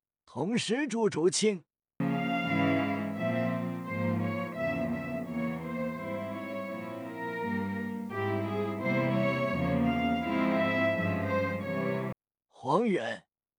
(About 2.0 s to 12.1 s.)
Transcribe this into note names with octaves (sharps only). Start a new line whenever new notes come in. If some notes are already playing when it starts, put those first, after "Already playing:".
Already playing: C#3 F3 A#3
F5
G#2 E3 G#3 C#4 E4
A#2 F3 C4 E5
G#2 F3 A#3 C5
C#5
E2 C#3 F3 A#3 E5
E5
E2 E3 A#3 C#5
C5
G#2 G3 C4 E4
C#5
A#2 F3 C4 E4
A#4
G2 G3 A#3
G#2 G3 C4 E4 G4
G#4
E2 C3 G3 A#3 E4 C5
C#5
E2 C#3 F3 A#3
F5
G#2 F3 G#3 C4 E4
E5
G2 F3 G#3 C#4
C5
C3 E3 G3 C#5